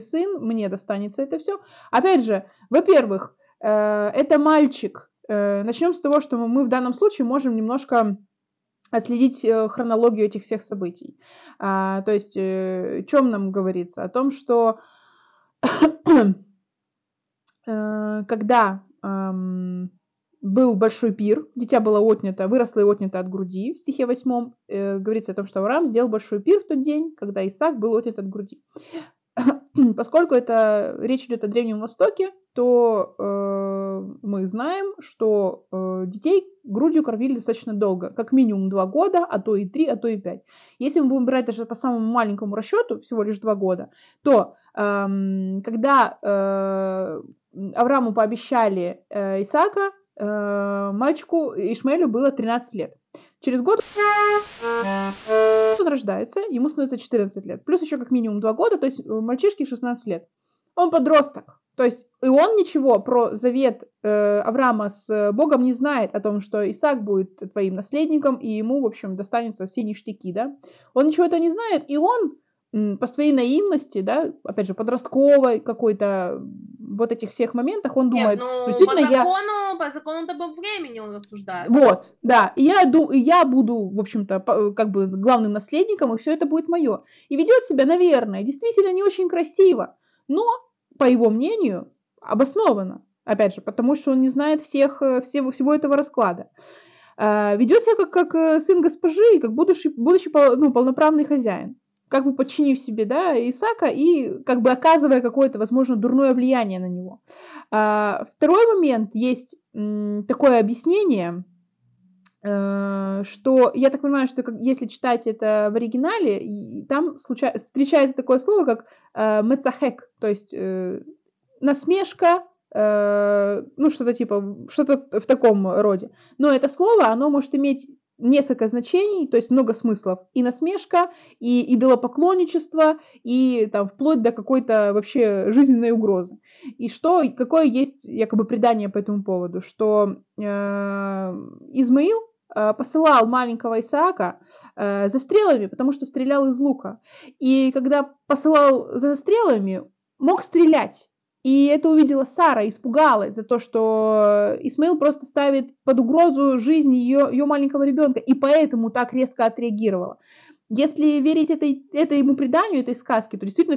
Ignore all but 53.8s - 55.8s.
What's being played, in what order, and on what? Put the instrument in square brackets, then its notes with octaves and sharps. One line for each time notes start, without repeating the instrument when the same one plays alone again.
[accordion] G#4
A#3
G3
A3